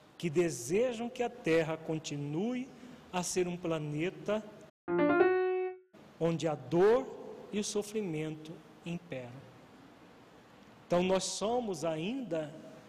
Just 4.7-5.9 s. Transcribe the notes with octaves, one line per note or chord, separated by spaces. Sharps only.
F3
D4
F4
F#4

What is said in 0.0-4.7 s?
que desejam que a Terra continue a ser um planeta